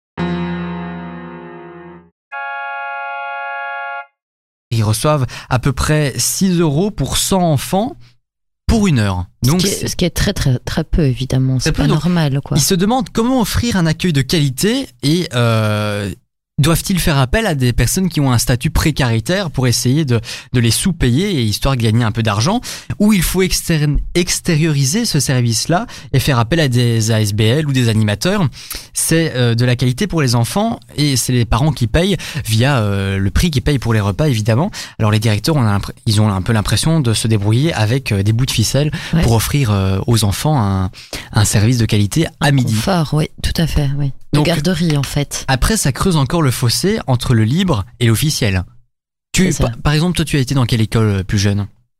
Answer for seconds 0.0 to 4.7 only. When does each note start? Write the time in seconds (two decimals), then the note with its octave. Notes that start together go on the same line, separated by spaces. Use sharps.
0.17 E2 F3
2.32 C#5 F5 G#5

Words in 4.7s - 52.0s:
Ils reçoivent à peu près 6 euros pour 100 enfants. pour une heure. Donc, ce, qui est, ce qui est très très très peu évidemment. C'est pas normal quoi. Ils se demandent comment offrir un accueil de qualité et euh, doivent-ils faire appel à des personnes qui ont un statut précaritaire pour essayer de, de les sous-payer et histoire de gagner un peu d'argent? Ou il faut externe- extérioriser ce service-là et faire appel à des ASBL ou des animateurs? C'est euh, de la qualité pour les enfants et c'est les parents qui payent via euh, le prix qu'ils payent pour les repas évidemment alors les directeurs on a l'impr- ils ont un peu l'impression de se débrouiller avec euh, des bouts de ficelle Ouais. pour offrir aux enfants un, un service de qualité à midi Confort, oui, tout à fait, oui. De Donc- garderie en fait. après, ça creuse encore le fossé entre le libre et l'officiel. Tu, par, par exemple, toi, tu as été dans quelle école euh, plus jeune?